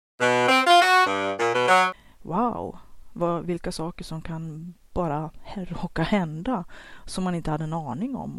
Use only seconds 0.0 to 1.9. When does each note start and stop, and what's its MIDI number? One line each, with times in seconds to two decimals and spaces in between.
0.20 0.45 47
0.48 0.60 60
0.67 0.79 65
0.82 1.03 66
1.06 1.31 43
1.39 1.50 46
1.54 1.65 47
1.68 1.84 54